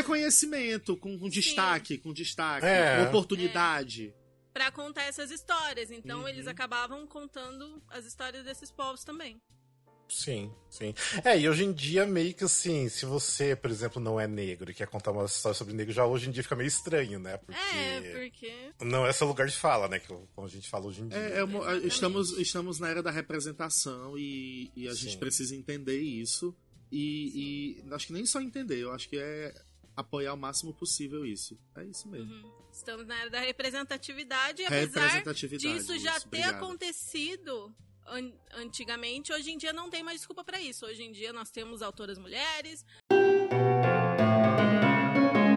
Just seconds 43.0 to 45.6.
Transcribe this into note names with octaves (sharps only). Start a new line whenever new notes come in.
G4
B2
F2
A2
C3
G#3
C#3
C#4
G#3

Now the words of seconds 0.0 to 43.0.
reconhecimento, com, com destaque, com destaque, É. com oportunidade. Pra contar essas histórias. Então Uhum. eles acabavam contando as histórias desses povos também. Sim, sim. É, e hoje em dia, meio que assim, se você, por exemplo, não é negro e quer contar uma história sobre negro, já hoje em dia fica meio estranho, né? Porque É, porque. não é seu lugar de fala, né? Que como a gente fala hoje em dia. É, é uma- estamos, estamos na era da representação e, e a Sim. gente precisa entender isso. E, e acho que nem só entender, eu acho que é apoiar o máximo possível isso. É isso mesmo. Uhum. Estamos na era da representatividade, e apesar Representatividade, disso já isso, ter obrigado. acontecido an- antigamente, hoje em dia não tem mais desculpa pra isso. Hoje em dia nós temos autoras mulheres,